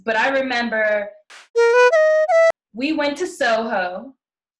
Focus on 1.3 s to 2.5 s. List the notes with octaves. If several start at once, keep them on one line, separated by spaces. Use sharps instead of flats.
A#4
B4
E5
D#5
F#5
E5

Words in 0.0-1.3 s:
But I remember